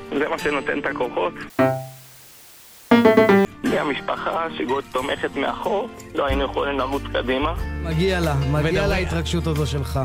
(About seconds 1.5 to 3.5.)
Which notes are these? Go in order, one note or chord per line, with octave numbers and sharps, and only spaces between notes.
C3
A#3
A3
A3
G3